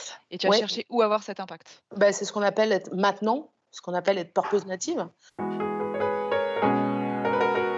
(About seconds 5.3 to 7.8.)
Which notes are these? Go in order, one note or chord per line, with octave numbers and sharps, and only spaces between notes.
E3 G#3 B3 F#4
G#4
G#4 B4
C#5
G#4 B4
A#4 C#5
A#4
B2 G#3 C#4 G#4 B4
A#4
B4
F#4 A#4
F#4 A#4